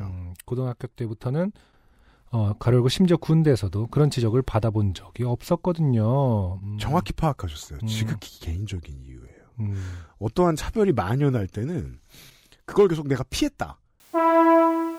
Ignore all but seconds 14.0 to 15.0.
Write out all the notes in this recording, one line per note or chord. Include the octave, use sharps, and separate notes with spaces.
E4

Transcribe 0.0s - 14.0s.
음, 고등학교 때부터는 어, 가려고 심지어 군대에서도 그런 지적을 받아본 적이 없었거든요. 음, 정확히 파악하셨어요. 음. 지극히 개인적인 이유예요. 음, 어떠한 차별이 만연할 때는 그걸 계속 내가 피했다.